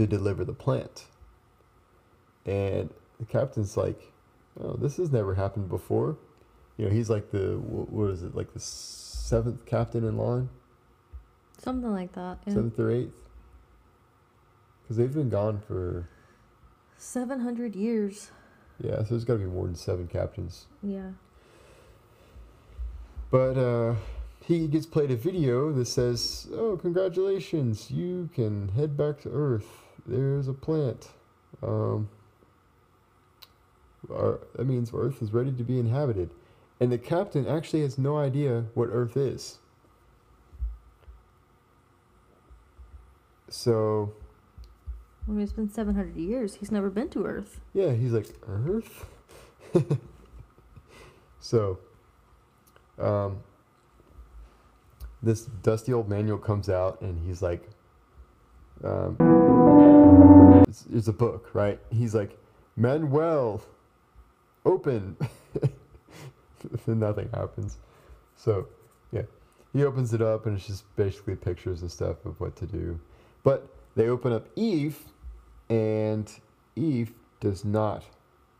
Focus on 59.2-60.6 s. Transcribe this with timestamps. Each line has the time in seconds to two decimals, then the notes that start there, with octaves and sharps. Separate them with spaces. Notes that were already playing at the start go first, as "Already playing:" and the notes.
Already playing: E3 B3
59.30 E3
59.48 B3
59.67 D4
59.85 D4
60.03 F#2
60.21 D4
60.39 B3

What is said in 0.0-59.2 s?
deliver the plant. And the captain's like, "Oh, this has never happened before." You know, he's like the what is it, like the seventh captain in line, Something like that. Yeah. seventh or eighth, because they've been gone for Seven hundred years. Yeah. So there's got to be more than seven captains. Yeah. But uh, he gets played a video that says, "Oh, congratulations! You can head back to Earth. There's a plant. Um, our, that means Earth is ready to be inhabited." And the captain actually has no idea what Earth is. So I mean, it's been 700 years. He's never been to Earth. yeah, he's like Earth. so, um, this dusty old manual comes out, and he's like, um,